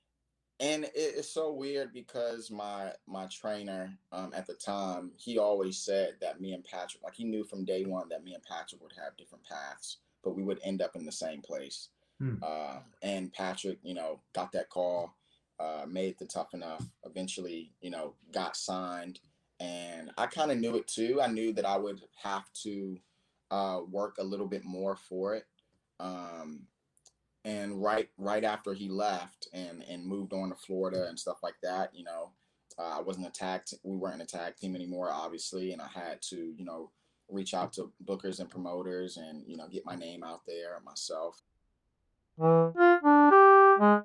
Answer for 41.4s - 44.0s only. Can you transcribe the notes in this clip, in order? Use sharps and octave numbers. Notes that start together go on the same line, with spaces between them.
E3
F4
D4
G4
G#3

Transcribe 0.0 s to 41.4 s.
and it, it's so weird because my my trainer um, at the time he always said that me and Patrick, like he knew from day one that me and Patrick would have different paths, but we would end up in the same place. Hmm. Uh, and Patrick, you know, got that call, uh, made the tough enough. Eventually, you know, got signed, and I kind of knew it too. I knew that I would have to uh, work a little bit more for it. Um, and right right after he left and and moved on to Florida and stuff like that, you know, uh, I wasn't attacked. we weren't a tag team anymore, obviously, and I had to, you know, reach out to bookers and promoters and you know get my name out there myself.